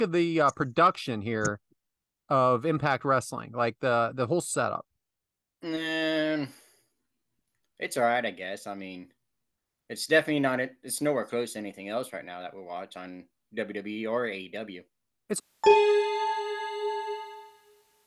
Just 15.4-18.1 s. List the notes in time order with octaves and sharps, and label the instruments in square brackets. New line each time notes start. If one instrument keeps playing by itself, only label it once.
[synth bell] G#4 A5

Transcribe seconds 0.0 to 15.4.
of the uh, production here of Impact Wrestling, like the the whole setup? Um, it's all right, I guess. I mean, it's definitely not. It's nowhere close to anything else right now that we watch on WWE or AEW. It's